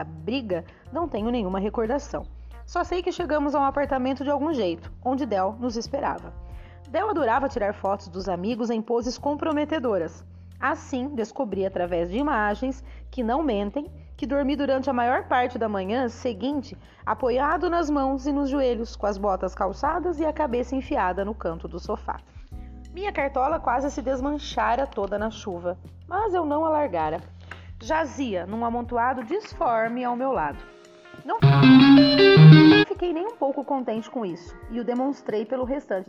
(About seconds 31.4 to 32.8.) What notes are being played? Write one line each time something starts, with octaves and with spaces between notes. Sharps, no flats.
C#3
C4
C#4
D5
G4
D#3
D#4
G#4